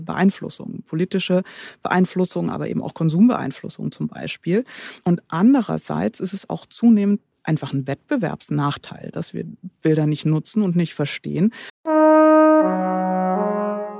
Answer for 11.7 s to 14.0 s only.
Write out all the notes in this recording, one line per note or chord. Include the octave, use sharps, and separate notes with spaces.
D#4
F#3
G#3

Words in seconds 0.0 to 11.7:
Beeinflussung, politische Beeinflussung, aber eben auch Konsumbeeinflussung zum Beispiel. Und andererseits ist es auch zunehmend einfach ein Wettbewerbsnachteil, dass wir Bilder nicht nutzen und nicht verstehen,